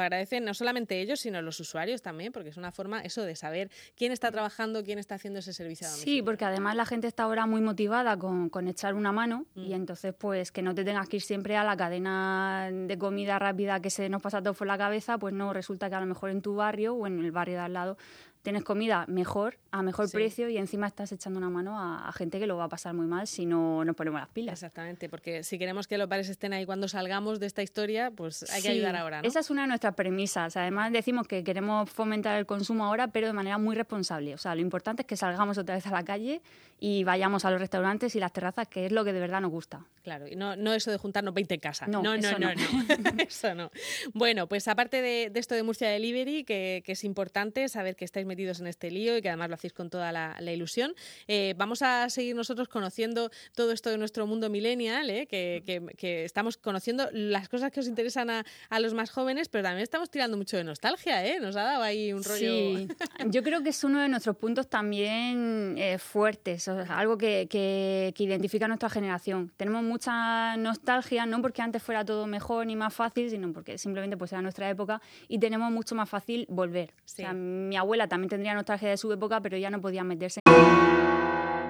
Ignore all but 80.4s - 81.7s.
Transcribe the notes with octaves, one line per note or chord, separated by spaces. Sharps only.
E2 E3 F3 B4 C#6 D#7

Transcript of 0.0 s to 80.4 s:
agradecen, no solamente ellos, sino los usuarios también, porque es una forma eso de saber quién está trabajando, quién está haciendo ese servicio a. Sí, porque además además la gente está ahora muy motivada con, con echar una mano y mm. entonces pues que no te tengas que ir siempre a la cadena de comida rápida que se nos pasa todo por la cabeza, pues no, resulta que a lo mejor en tu barrio o en el barrio de al lado tienes comida mejor, a mejor precio y encima estás echando una mano a, gente que lo va a pasar muy mal si no nos ponemos las pilas. Exactamente, porque si queremos que los bares estén ahí cuando salgamos de esta historia, pues hay que ayudar ahora. ¿no? Esa es una de nuestras premisas. Además decimos que queremos fomentar el consumo ahora, pero de manera muy responsable. O sea, lo importante es que salgamos otra vez a la calle y vayamos a los restaurantes y las terrazas, que es lo que de verdad nos gusta. Claro, y no, no eso de juntarnos 20 en casa. No, no, no, no. eso no. Bueno, pues aparte de, esto de Murcia Delivery, que, que es importante saber que estáis metidos en este lío y que además lo hacéis con toda la, ilusión. Eh, vamos a seguir nosotros conociendo todo esto de nuestro mundo millennial, eh, que, estamos conociendo las cosas que os interesan a, los más jóvenes, pero también estamos tirando mucho de nostalgia, ¿eh? Nos ha dado ahí un rollo. Sí, yo creo que es uno de nuestros puntos también eh, fuertes, algo que, que, identifica a nuestra generación. Tenemos mucha nostalgia, no porque antes fuera todo mejor ni más fácil, sino porque simplemente pues era nuestra época y tenemos mucho más fácil volver. O sea, mi abuela también tendría nostalgia de su época, pero ya no podía meterse